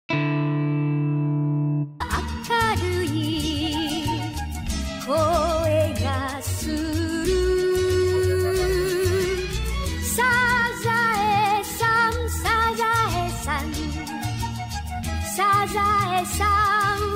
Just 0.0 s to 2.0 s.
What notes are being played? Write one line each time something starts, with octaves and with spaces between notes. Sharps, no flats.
D3 E4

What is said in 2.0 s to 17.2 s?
明るい声がする。サザエさんサザエさんサザエさん。